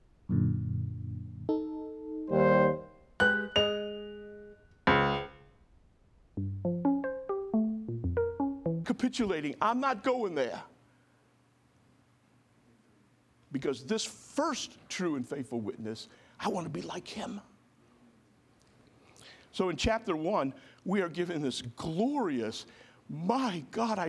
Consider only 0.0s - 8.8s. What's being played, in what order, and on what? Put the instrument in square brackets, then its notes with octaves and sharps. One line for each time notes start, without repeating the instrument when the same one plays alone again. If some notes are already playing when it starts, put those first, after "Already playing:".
[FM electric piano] F#2 A#2 D3
D#4 A4
[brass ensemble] D#2 G3 C5
[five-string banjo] G#3 G4 B4 [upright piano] F#6
[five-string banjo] G#3 G#4 D#5 [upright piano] F7
[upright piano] C#2 [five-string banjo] C4
[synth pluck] G2
F3
C#4
C5
G4
A3
A#2
F2
A#4
C#4
E3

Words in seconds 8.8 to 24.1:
capitulating. I'm not going there. Because this first true and faithful witness, I want to be like him. So in chapter one, we are given this glorious, my God, I